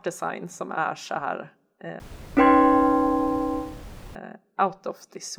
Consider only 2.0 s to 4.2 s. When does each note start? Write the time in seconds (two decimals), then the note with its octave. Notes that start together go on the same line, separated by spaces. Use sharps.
2.37 C#4 D#4 B4 G5 C6 G#6